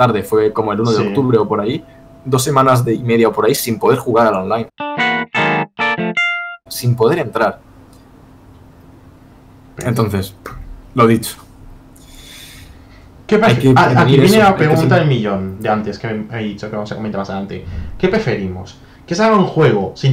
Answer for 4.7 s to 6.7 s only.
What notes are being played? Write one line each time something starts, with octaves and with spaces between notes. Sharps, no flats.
D4
E2 A#3 F#4 B4 F5 F#5
D#3 F#3 G#3 A#3 B3 A4
A#3 A4 D5
F3 A3
F5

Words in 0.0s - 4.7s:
tarde, fue como el 1 Sí. de octubre o por ahí, dos semanas de, y media o por ahí sin poder jugar al online,